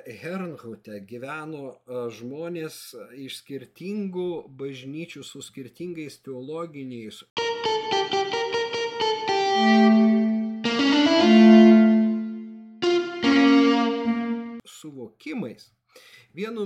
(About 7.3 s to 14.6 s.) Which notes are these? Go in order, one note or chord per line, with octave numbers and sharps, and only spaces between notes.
A#4
A4
G4
G4
A#4
A#4
A#4
A4
G4
A3
A#3
C#4
D4
E4
A3 F4
F4
A#3 C#4
A#3